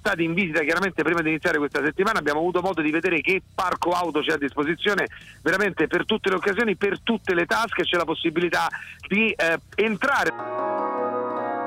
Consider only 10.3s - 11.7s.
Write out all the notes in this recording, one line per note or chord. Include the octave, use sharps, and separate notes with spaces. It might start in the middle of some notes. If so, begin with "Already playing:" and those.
Already playing: A#2 G#4 A#4
D#4 F#4
G#3 C#4 E4
B3 D#4
A#2 B3
D#4
F#3 A#3 C#4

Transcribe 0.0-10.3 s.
stati in visita chiaramente prima di iniziare questa settimana, abbiamo avuto modo di vedere che parco auto c'è a disposizione veramente per tutte le occasioni, per tutte le tasche, c'è la possibilità di eh, entrare